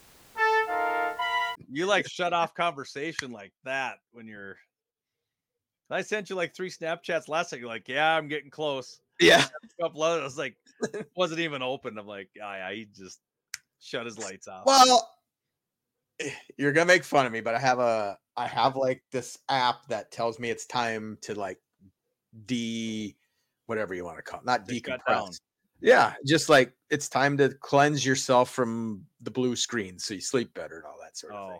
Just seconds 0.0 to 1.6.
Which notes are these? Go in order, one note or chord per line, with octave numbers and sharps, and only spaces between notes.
A4
D#4 F4 A4 A#4 F5
A#4 F5 B5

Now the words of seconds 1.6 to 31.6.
You like shut off conversation like that when you're. I sent you like three Snapchats last night. You're like, yeah, I'm getting close. Yeah. A couple others, I was like, wasn't even open. I'm like, ah, yeah, he just shut his lights off. Well, you're gonna make fun of me, but I have a I have like this app that tells me it's time to like de whatever you want to call it, not To decompress. Yeah, just like it's time to cleanse yourself from the blue screen so you sleep better and all that sort of thing.